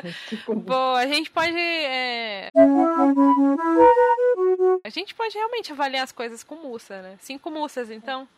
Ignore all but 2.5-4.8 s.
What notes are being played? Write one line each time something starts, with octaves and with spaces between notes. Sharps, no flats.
C#4 E5
E4 F#5
C#4 F#5
C#4 B5
C#4
E4
B4 A#5
B4
B4
F#4
F#4